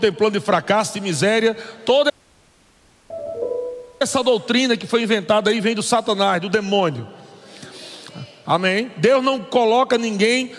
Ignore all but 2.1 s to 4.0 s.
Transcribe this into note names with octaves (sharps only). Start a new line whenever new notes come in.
E5
D5
E5
A#4
B4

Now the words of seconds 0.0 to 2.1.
tem plano de fracasso, de miséria. Toda